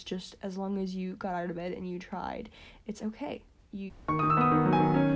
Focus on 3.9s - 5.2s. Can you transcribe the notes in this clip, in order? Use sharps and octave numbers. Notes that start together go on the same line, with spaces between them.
D#3 C#6
D#6
D#3
E6
B3 D#6
D#3
F#3
G#5
D#3
C#4